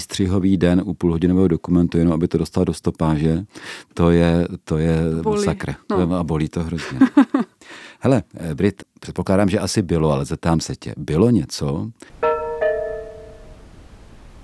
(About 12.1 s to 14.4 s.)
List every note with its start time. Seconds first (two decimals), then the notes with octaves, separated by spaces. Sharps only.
12.23 A#4 D#5 A#5
12.61 A4 D#5 E5